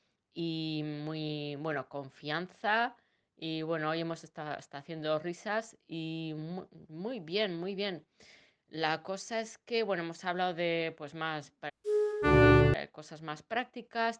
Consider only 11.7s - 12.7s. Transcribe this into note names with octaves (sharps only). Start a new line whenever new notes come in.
G#4
C#2 A#2 D3 D4 F#4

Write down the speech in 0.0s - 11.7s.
y muy, bueno, confianza. Y bueno, hoy hemos estado, está haciendo risas y muy bien, muy bien. La cosa es que, bueno, hemos hablado de pues más